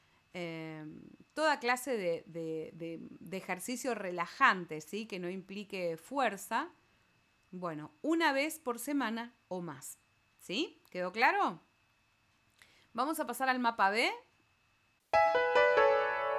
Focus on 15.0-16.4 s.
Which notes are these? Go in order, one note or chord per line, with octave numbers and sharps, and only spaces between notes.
E5 G#5
B4
B4 D5
A4 C#5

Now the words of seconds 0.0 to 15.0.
em, toda clase de, ejercicio relajante, ¿sí? que no implique fuerza, bueno, una vez por semana o más. ¿Sí? ¿Quedó claro? Vamos a pasar al mapa B.